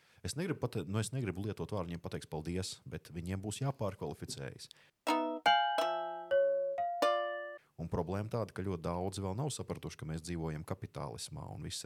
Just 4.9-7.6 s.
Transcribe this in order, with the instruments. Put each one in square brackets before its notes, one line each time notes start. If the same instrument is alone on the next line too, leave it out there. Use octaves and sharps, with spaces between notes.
[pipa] B3 D#4 E5
[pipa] F5 [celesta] G#5 G6 F#7
[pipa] F3 E5
[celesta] C#5
F5
[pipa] F4 D5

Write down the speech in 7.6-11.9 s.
Un problēma tāda, ka ļoti daudzi vēl nav sapratuši, ka mēs dzīvojam kapitālismā un viss